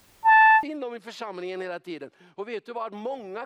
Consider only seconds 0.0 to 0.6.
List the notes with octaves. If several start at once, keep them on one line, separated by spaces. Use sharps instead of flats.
A5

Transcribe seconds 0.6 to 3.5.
in dem i församlingen hela tiden. Och vet du vad, många